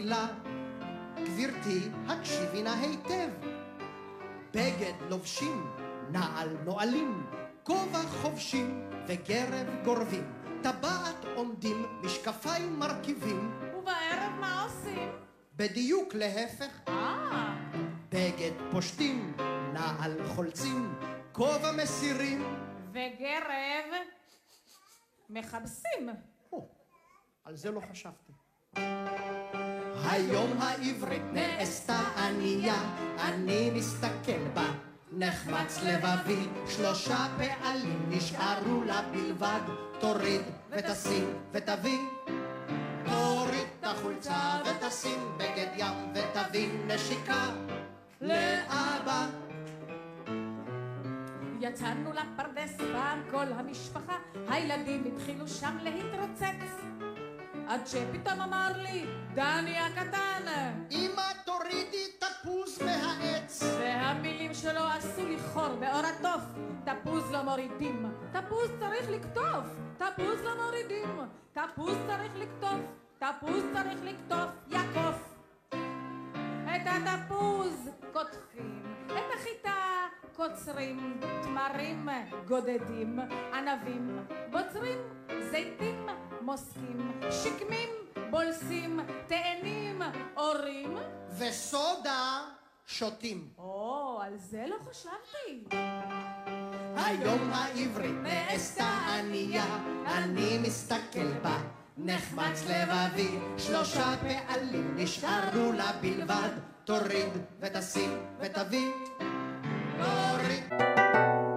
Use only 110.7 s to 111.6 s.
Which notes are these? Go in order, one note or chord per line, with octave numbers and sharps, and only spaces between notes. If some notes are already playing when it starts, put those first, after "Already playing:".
Already playing: B2 E5 F#5
C4 B4 D5
G4 B4
B2 F#4 A4